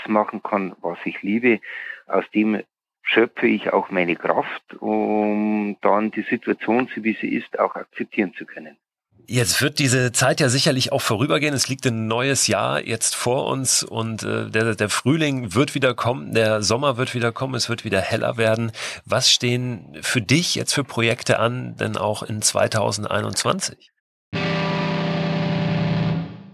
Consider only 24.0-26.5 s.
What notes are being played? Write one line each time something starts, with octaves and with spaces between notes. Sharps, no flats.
E2 G3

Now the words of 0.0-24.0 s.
machen kann, was ich liebe. Aus dem schöpfe ich auch meine Kraft, um dann die Situation, so wie sie ist, auch akzeptieren zu können. Jetzt wird diese Zeit ja sicherlich auch vorübergehen. Es liegt ein neues Jahr jetzt vor uns und äh, der, der Frühling wird wieder kommen, der Sommer wird wieder kommen, es wird wieder heller werden. Was stehen für dich jetzt für Projekte an, denn auch in 2021?